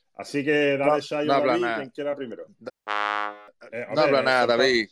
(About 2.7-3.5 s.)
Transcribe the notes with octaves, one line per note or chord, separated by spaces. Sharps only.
G#2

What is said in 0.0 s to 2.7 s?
Así que dale no, no David, nada. quien quiera primero.